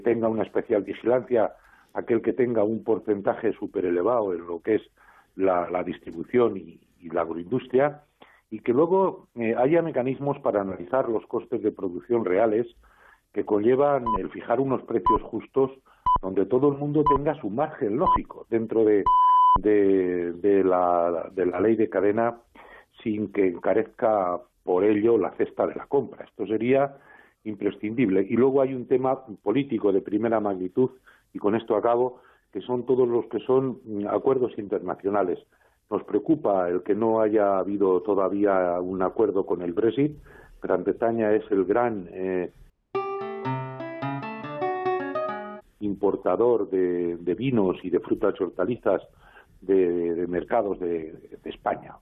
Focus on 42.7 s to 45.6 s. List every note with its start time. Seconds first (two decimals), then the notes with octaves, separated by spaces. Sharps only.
42.95 G4
43.21 A3
43.45 C3
43.80 E4
44.02 C#3
44.22 A3
44.43 D3
44.61 F#4
44.85 F#4
45.00 C#4
45.15 D#5
45.28 G#3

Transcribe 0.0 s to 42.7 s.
tenga una especial vigilancia aquel que tenga un porcentaje súper elevado en lo que es la, la distribución y, la agroindustria y que luego eh, haya mecanismos para analizar los costes de producción reales que conllevan el fijar unos precios justos donde todo el mundo tenga su margen lógico dentro de, de, de la, de la ley de cadena sin que encarezca por ello la cesta de la compra. Esto sería imprescindible. Y luego hay un tema político de primera magnitud, y con esto acabo, que son todos los que son mm, acuerdos internacionales. Nos preocupa el que no haya habido todavía un acuerdo con el Brexit. Gran Bretaña es el gran eh,